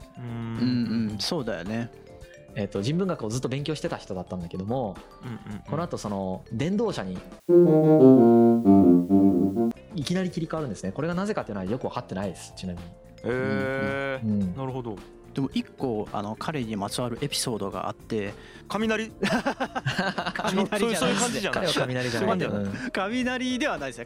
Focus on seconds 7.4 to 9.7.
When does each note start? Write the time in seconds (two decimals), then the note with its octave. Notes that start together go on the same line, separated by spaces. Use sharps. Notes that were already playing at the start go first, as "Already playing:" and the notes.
7.49 F3
7.65 D#3
7.82 D#3
7.99 C3
8.16 A#2
8.65 G2
8.81 F2
9.09 G2
9.20 G2
9.31 F2
9.39 G2
9.56 A#2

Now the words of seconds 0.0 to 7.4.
ううん。んうんそうだよね。えー、と人文学をずっと勉強してた人だったんだけどもうんうんこの後その伝道者に